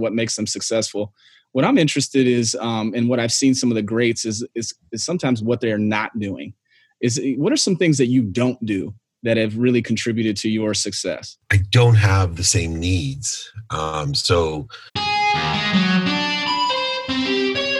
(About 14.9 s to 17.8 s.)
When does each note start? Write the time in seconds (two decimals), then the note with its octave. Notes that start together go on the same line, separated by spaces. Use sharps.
14.96 G#4
15.35 D#2
15.53 G#3
15.73 F#3
16.06 D4
16.47 B5
16.70 C5
17.09 C4
17.26 G4
17.56 C#5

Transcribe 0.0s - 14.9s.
what makes them successful what I'm interested is, um, and what I've seen some of the greats is, is, is sometimes what they are not doing. Is what are some things that you don't do that have really contributed to your success? I don't have the same needs. Um, so,